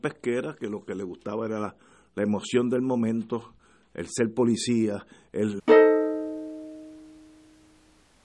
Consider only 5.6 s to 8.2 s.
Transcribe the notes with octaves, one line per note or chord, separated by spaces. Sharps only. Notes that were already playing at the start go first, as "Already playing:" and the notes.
D#4 A4 C5 D#5